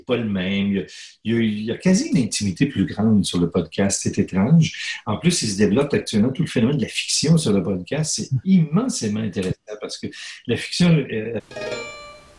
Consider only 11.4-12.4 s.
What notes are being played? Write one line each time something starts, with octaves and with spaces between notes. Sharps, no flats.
G#4
D#5
G#4
A#4
D5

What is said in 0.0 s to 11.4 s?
pas le même. Il y, a, quasi une intimité plus grande sur le podcast. C'est étrange. En plus, il se développe actuellement tout le phénomène de la fiction sur le podcast. C'est immensément intéressant parce que la fiction euh,